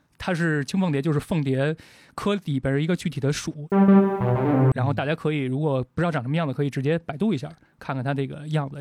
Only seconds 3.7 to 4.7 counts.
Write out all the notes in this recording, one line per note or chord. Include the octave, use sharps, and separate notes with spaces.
G3
G3
B2
C3
D3
C3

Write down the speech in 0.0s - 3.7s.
它是青凤蝶，就是凤蝶科里边一个具体的属。